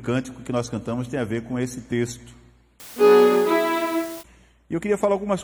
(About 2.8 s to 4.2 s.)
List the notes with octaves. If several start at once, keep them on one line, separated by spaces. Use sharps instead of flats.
F#3 B3 D4 G#4
E4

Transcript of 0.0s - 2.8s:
cântico que nós cantamos tem a ver com esse texto.